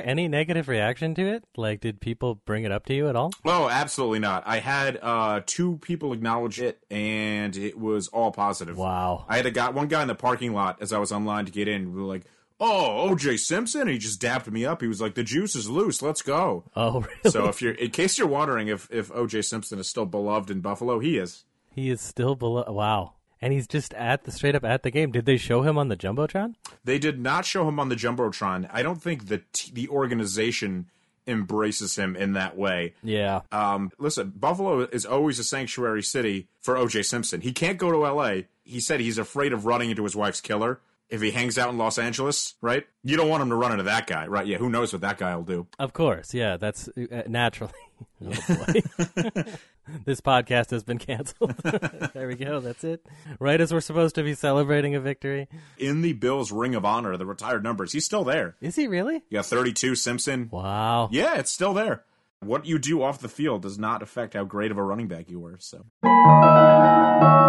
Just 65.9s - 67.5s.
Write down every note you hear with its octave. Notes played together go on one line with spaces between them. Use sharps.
A#3 G#5 B5
D#3 D#5
D#4 E5
F#5
D#4
G#5
D#4 F#5 A#5
D#4 F#5 A#5
D#3 C#5 E5